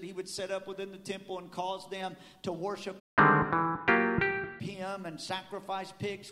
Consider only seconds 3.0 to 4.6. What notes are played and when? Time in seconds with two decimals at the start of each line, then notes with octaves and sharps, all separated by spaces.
3.18 D3 D#3 G3 G#3 C4
3.53 E3
3.88 F#3 A#3 F4 G4
4.21 G4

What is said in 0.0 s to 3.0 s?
he would set up within the temple and cause them to worship